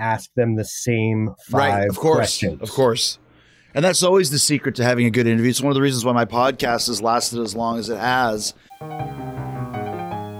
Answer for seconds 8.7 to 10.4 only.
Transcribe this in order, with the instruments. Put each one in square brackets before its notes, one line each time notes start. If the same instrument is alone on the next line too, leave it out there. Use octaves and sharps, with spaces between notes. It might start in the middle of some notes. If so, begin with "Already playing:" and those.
Already playing: [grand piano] G5
D#3
F#5
C#2 G5
C3
C2
B2
G#2 F#5
G5
F3
G5
G#2 G#5